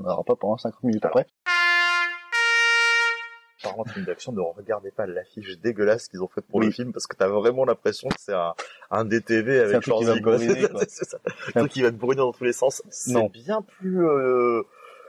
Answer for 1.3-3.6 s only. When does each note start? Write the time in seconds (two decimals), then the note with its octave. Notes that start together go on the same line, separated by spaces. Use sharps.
1.48 F4
2.34 A#4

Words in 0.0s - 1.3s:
auras pas pendant 50 minutes après.